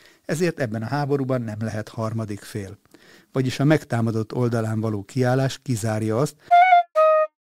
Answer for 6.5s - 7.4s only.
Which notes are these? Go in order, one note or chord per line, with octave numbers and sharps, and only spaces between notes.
F5
F#5
F5
D#5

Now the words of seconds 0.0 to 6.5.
Ezért ebben a háborúban nem lehet harmadik fél. Vagyis a megtámadott oldalán való kiállás kizárja azt,